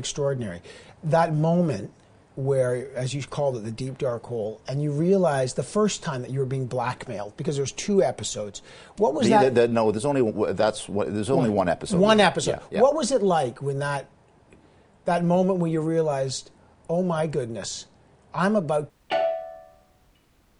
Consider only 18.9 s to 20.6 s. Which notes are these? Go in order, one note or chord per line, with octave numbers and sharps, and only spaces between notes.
D5 E5 F#5